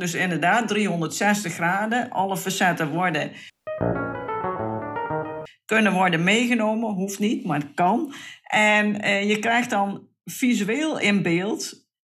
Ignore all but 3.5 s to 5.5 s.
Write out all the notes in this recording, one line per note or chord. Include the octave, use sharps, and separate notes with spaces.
D#5
A#1
C#4
B4
A4
F#3
A2
D4
A#4
D#3
D#5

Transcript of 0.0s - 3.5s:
Dus inderdaad, 360 graden. Alle facetten worden,